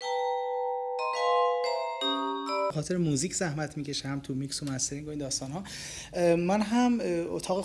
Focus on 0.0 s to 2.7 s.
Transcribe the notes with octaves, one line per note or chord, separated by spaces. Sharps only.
B4 G5 A5 A#5
D#5 A#5 C6
B4 F5 G#5 C6
C5 E5 A#5
C#4 G4 A#5 D#6
D5 B5 E6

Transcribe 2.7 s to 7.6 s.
خاطر موزیک زحمت می‌کشه هم تو میکس و mastering و این داستان ها من هم اتاق